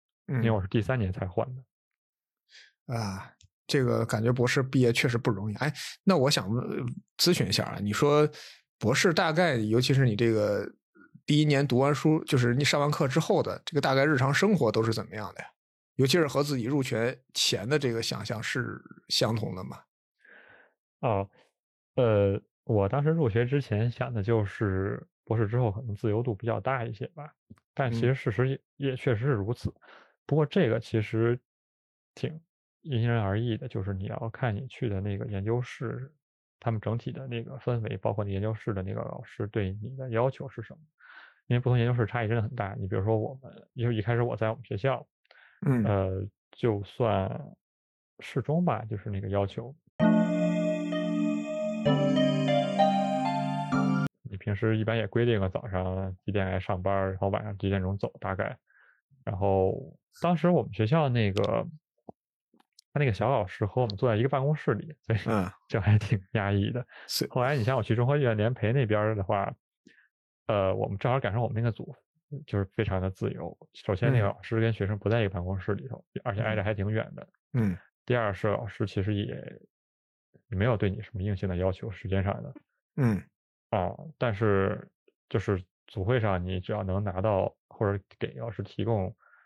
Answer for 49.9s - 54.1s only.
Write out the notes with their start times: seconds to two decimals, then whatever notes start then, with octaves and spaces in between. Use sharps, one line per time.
50.00 F3 A3 D4 D#5
50.92 D#5
51.85 D3 G3 C4 D5
52.16 D#5
52.48 D5 F5
52.79 D#5 G5
53.25 F5 A5
53.72 D3 G3 C4 D6 F6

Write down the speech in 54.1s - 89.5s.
你平时一般也规定了早上几点来上班，然后晚上几点钟走，大概。然后当时我们学校那个他那个小老师和我们坐在一个办公室里，所以就还挺压抑的。后来你像我去中科院联培那边的话，呃，我们正好赶上我们那个组，就是非常的自由。首先，那个老师跟学生不在一个办公室里头，而且挨着还挺远的。嗯。第二是老师其实也没有对你什么硬性的要求，时间上的，嗯，啊，但是就是组会上，你只要能拿到或者给老师提供